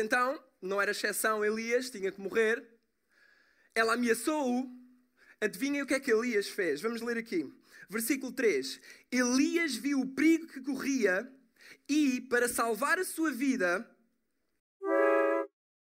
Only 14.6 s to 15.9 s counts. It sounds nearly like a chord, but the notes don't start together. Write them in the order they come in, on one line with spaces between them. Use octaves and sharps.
G4 E4 C#5 G#4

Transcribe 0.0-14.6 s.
Então, não era exceção, Elias tinha que morrer. Ela ameaçou-o. Adivinhem o que é que Elias fez? Vamos ler aqui. Versículo 3. Elias viu o perigo que corria e, para salvar a sua vida,